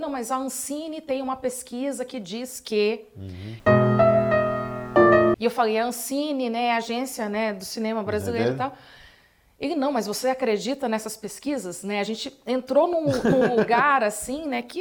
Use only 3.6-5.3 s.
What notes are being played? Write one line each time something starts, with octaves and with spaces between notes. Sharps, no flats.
B2 G#3 D#5
E5
D#5
A#2 F3 A3 D5
D#5